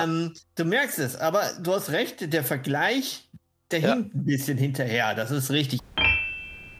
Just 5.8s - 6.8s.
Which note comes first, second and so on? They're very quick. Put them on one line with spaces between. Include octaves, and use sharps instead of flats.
G7 D7 E7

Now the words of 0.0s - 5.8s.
Ähm, du merkst es, aber du hast recht, der Vergleich, der ja. hinkt ein bisschen hinterher, das ist richtig.